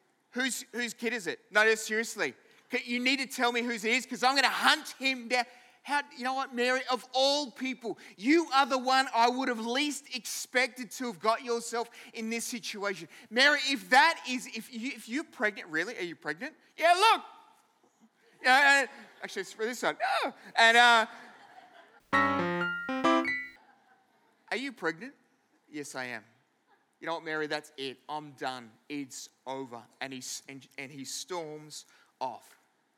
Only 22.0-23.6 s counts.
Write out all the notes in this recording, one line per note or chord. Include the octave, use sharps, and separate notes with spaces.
G2 C#4 C#6 E6 A#6 B6
F3
F6
C4
C4 E4 D6
B6 C#7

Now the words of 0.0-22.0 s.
Whose, whose kid is it? No, no, seriously. You need to tell me whose it is because I'm going to hunt him down. How, you know what, Mary, of all people, you are the one I would have least expected to have got yourself in this situation. Mary, if that is, if, you, if you're pregnant, really, are you pregnant? Yeah, look. Yeah, actually, it's for this side. No. And uh,